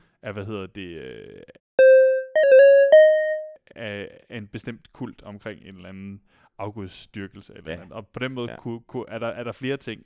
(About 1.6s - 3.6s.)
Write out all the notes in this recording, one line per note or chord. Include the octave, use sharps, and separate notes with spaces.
C5
D#5
C#5
C5
C#5
D#5